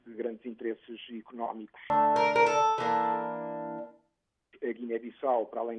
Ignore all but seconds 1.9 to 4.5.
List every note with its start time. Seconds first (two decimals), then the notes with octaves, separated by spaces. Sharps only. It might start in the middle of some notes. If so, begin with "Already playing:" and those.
Already playing: D3 A3 D4
2.16 A#4
2.36 A#4
2.46 A4
2.78 E3 A#3 D4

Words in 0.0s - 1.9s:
grandes interesses económicos.